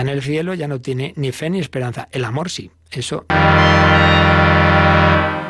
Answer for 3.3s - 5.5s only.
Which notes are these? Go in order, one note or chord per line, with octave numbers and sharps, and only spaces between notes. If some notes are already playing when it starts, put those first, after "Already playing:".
Already playing: F2 D#3 G3
C6
A#5